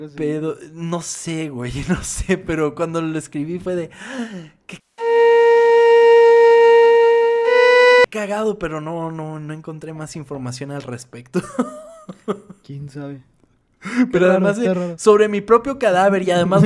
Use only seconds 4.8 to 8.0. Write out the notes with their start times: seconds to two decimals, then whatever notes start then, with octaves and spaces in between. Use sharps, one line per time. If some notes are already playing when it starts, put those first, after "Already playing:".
5.04 A#4
7.48 B4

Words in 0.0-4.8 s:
así? pedo. No sé, güey, no sé, pero cuando lo escribí fue de "Ah, qué